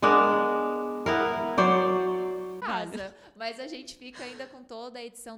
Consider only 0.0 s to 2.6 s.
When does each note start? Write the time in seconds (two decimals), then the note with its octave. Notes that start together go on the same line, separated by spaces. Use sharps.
0.02 G#3 B3 D4 A#4
1.06 B3 E4 A#4
1.58 F#3 C5 D5